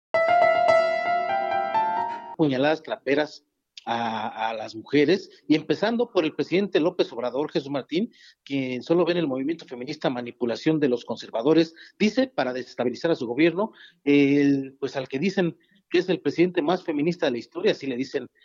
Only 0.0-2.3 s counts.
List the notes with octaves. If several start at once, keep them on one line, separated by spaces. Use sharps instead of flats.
E5
F5
E5
F5
E5
F5
G5
G5
A5
A#5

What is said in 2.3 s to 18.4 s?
puñaladas claperas a, las mujeres, y empezando por el presidente López Obrador, Jesús Martín, quien solo ve en el movimiento feminista manipulación de los conservadores, dice, para desestabilizar a su gobierno, el, pues al que dicen que es el presidente más feminista de la historia, así le dicen